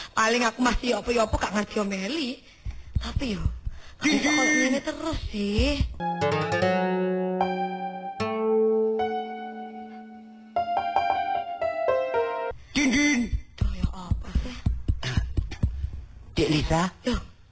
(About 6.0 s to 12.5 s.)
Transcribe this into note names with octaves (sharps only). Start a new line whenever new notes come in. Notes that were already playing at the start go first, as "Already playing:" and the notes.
Already playing: F3 G#5
D3
D#3
E3
F3
F#3
G5
A3
F#5
F5
G5
G5
G5
F#5
F5
E5
C5
A#4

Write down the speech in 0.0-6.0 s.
Paling aku masih apa ya apa gak ngerti omeli. Tapi yo kok koyo ngene terus sih.